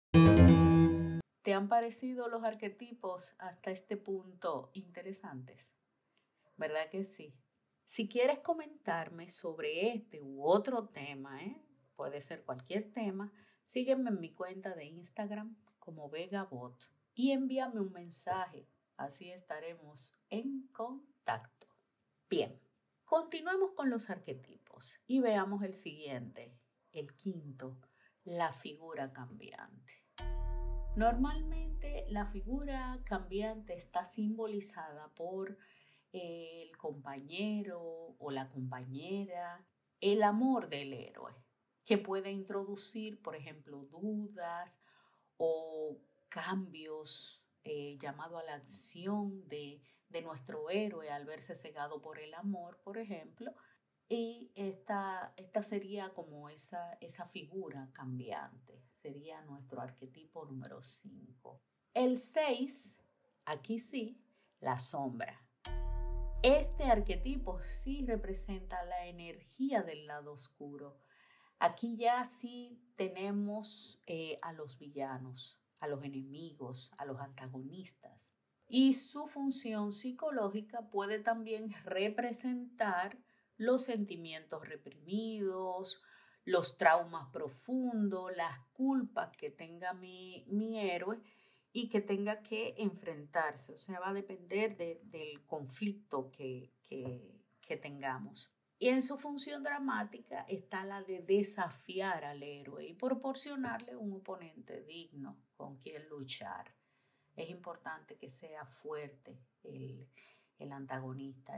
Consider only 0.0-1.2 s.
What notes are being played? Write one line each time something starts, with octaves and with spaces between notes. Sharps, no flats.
E3
G#2
F2
E3